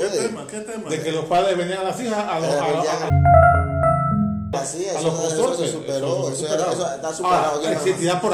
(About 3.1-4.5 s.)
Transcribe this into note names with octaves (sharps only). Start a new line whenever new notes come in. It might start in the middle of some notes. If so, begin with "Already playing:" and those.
Already playing: F2 C#3 F5
E2 F5
E5
F5
C#3 F5
E2 E5
G#2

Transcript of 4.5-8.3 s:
las hijas, a eso- los eso se superó, eso- eso está superado en existirá por